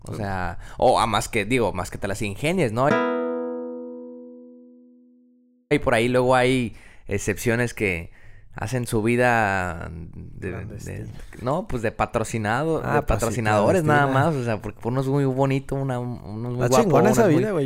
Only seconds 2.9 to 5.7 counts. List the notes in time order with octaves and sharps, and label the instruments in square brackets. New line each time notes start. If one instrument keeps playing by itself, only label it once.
[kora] B3 E4 A#4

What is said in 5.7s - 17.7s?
Y por ahí luego hay excepciones que hacen su vida de, no, pues de patrocinado, Ah, de pues patrocinadores nada más, o sea, porque uno es muy bonito, una, uno es muy guapo, chingona esa es vida, güey.